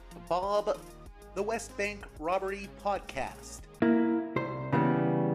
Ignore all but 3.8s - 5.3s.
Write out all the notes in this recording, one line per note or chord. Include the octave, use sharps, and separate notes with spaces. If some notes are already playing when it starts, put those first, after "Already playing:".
A#3 E4
C2 C5
C#3 E3 G3 B3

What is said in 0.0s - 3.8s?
Bob, The West Bank Robbery Podcast,